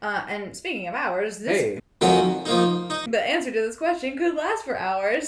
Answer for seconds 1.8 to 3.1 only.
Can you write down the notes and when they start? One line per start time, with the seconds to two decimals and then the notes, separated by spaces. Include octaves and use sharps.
2.01 F2 D#3 F#3 C#4 F#4
2.45 F3 A#3 D#4
2.90 D#4